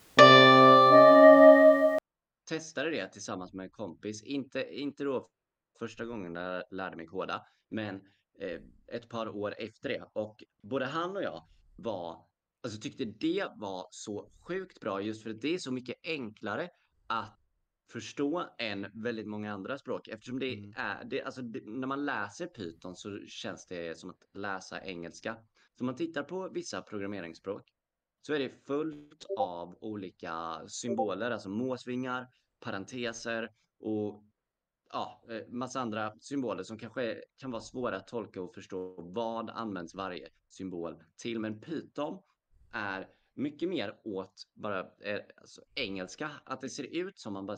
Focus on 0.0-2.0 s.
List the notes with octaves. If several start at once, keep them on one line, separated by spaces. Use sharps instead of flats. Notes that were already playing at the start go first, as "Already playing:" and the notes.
C3 D5
C#4 D#5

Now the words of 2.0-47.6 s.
testade det tillsammans med en kompis. Inte, inte då första gången jag lärde mig koda, men eh, ett par år efter det. Och både han och jag var, alltså tyckte det var så sjukt bra just för att det är så mycket enklare att förstå än väldigt många andra språk eftersom det mm. är det, alltså det, när man läser Python så känns det som att läsa engelska Så om man tittar på vissa programmeringsspråk så är det fullt av olika symboler, alltså måsvingar, parenteser och ja, eh, massa andra symboler som kanske kan vara svåra att tolka och förstå vad används varje symbol till. Men Python är mycket mer åt bara eh, alltså, engelska, att det ser ut som man bara